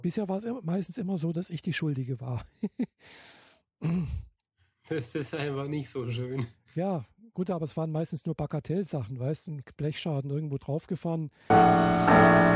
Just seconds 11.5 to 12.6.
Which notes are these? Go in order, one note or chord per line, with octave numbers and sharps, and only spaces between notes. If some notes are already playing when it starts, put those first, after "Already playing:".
Already playing: A#1 A2 F#5
A#1 A2